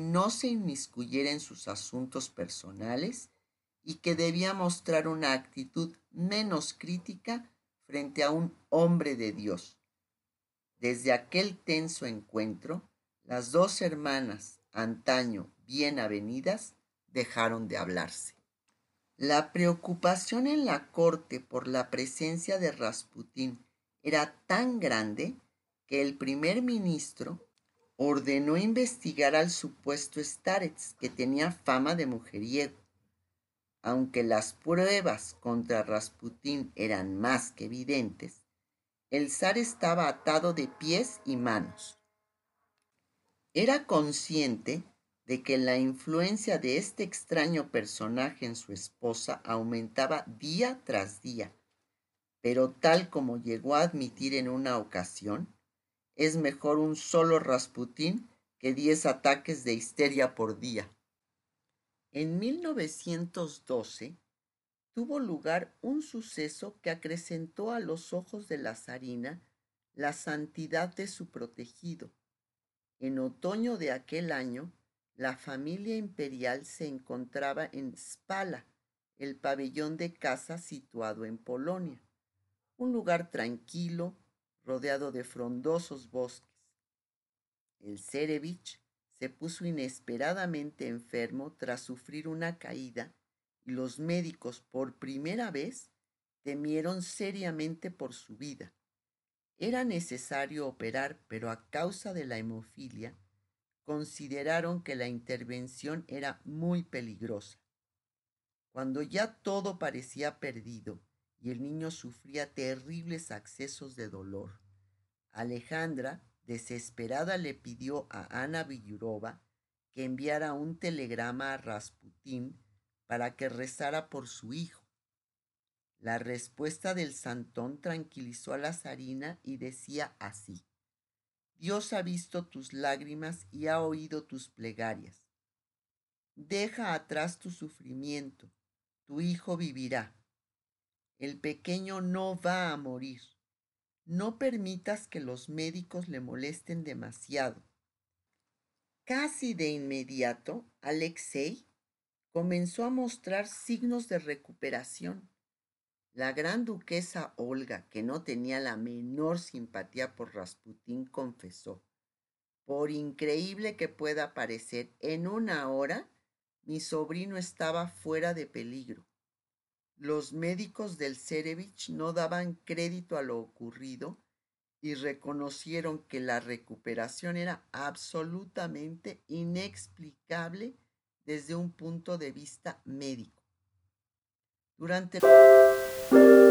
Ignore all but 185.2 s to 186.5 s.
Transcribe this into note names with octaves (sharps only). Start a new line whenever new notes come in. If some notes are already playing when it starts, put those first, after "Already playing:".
G4 C5 E5
C4 G4 A#4 D5